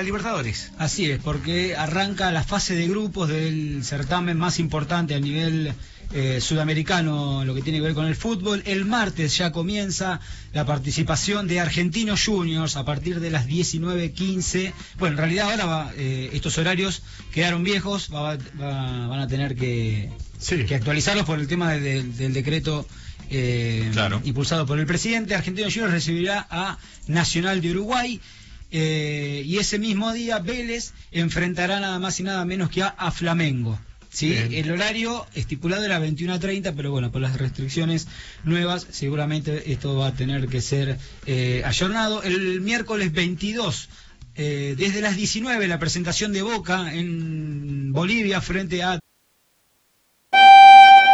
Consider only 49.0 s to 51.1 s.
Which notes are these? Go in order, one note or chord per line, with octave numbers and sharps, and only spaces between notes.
G5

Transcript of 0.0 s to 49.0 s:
Libertadores. Así es, porque arranca la fase de grupos del certamen más importante a nivel eh, sudamericano, lo que tiene que ver con el fútbol. El martes ya comienza la participación de Argentinos Juniors a partir de las 19.15. Bueno, en realidad ahora va, eh, estos horarios quedaron viejos, va- va- van a tener que, que actualizarlos por el tema de- de- del decreto eh, impulsado por el presidente. Argentinos Juniors recibirá a Nacional de Uruguay. eh, y ese mismo día Vélez enfrentará nada más y nada menos que a, a Flamengo. ¿Sí? Bien. El horario estipulado era 21 a 30, pero bueno, por las restricciones nuevas, seguramente esto va a tener que ser eh, ayornado. El miércoles 22, eh, desde las 19, la presentación de Boca en Bolivia frente a